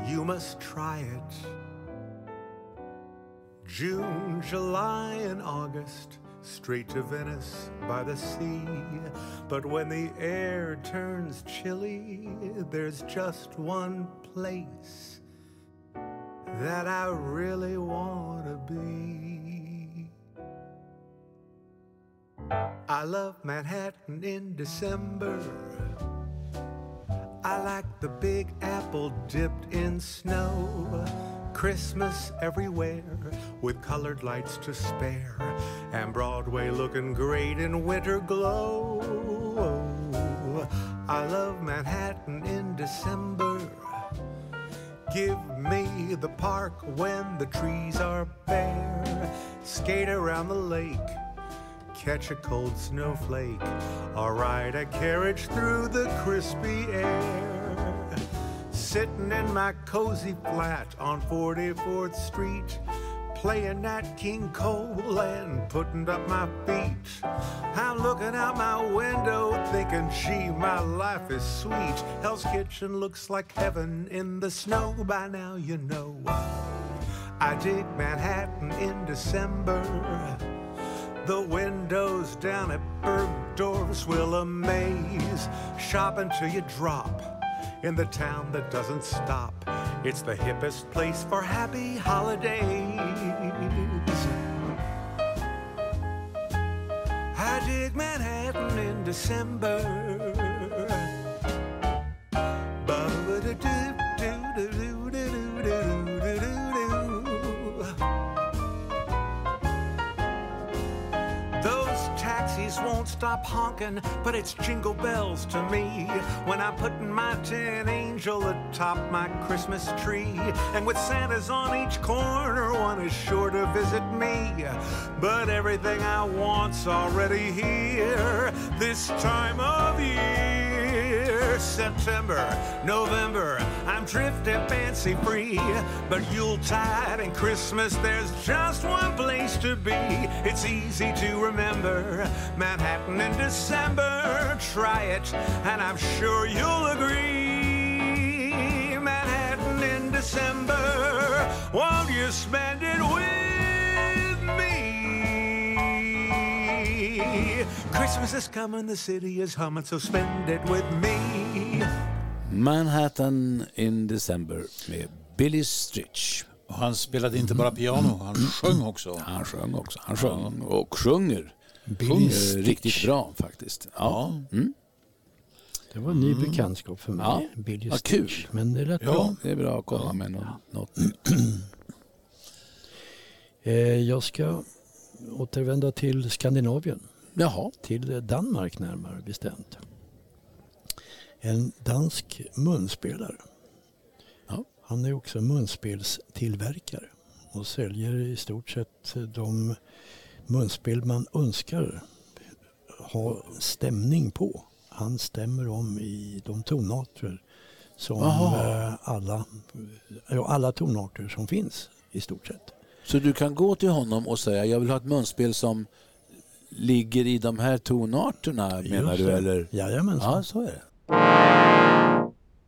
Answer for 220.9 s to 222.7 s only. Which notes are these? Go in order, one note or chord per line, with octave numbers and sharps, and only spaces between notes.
A#2 D3 D#3 F3 G#3 A#3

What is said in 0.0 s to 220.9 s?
You must try it. June, July, and August, straight to Venice by the sea. But when the air turns chilly, there's just one place that I really want to be. I love Manhattan in December. I like the Big Apple dipped in snow. Christmas everywhere with colored lights to spare. And Broadway looking great in winter glow. I love Manhattan in December. Give me the park when the trees are bare. Skate around the lake catch a cold snowflake, or ride a carriage through the crispy air. Sitting in my cozy flat on 44th Street, playing Nat King Cole and putting up my feet. I'm looking out my window thinking, gee, my life is sweet. Hell's Kitchen looks like heaven in the snow by now, you know. I dig Manhattan in December. The windows down at Bergdorf's will amaze. Shopping till you drop in the town that doesn't stop. It's the hippest place for happy holidays. I dig Manhattan in December. Stop honking, but it's jingle bells to me when I'm putting my tin angel atop my Christmas tree. And with Santas on each corner, one is sure to visit me. But everything I want's already here this time of year. September, November, I'm drifting fancy free. But Yuletide and Christmas, there's just one place to be. It's easy to remember Manhattan in December. Try it, and I'm sure you'll agree. Manhattan in December, won't you spend it Christmas is coming, the city is humming, so spend it with me. Manhattan in December med Billy Stritch. Och han spelade inte bara piano, han sjöng också. Han sjöng också. Han sjöng och sjunger. Billy Sjunger riktigt bra faktiskt. Ja. Mm. Det var en ny bekantskap för mig. Ja, Billy vad Stitch. kul. Men det är rätt bra. ja, det är bra att komma med något, något nytt. Eh, jag ska återvända till Skandinavien. Jaha. Till Danmark närmare bestämt. En dansk munspelare. Ja. Han är också munspelstillverkare och säljer i stort sett de munspel man önskar ha stämning på. Han stämmer om i de tonarter som Jaha. eh, alla, alla tonarter som finns i stort sett. Så du kan gå till honom och säga jag vill ha ett munspel som ligger i de här tonarterna menar du det. eller? Jajamensan. Ja, så är det.